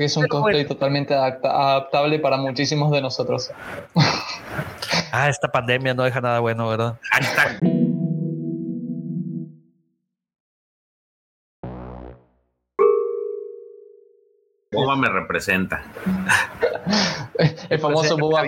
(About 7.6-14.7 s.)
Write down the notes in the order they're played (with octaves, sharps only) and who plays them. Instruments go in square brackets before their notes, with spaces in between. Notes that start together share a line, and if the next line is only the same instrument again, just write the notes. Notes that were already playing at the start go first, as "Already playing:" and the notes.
[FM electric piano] D#3 F3 F#3 A#3 B3 E4
[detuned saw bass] B1
[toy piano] G4 G#4 A#4